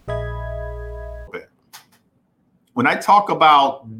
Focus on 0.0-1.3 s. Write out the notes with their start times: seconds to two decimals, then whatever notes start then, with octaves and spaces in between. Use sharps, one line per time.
0.08 A#1 G#4 D#5 E5 B5 G#6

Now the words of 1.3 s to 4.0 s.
bit. When I talk about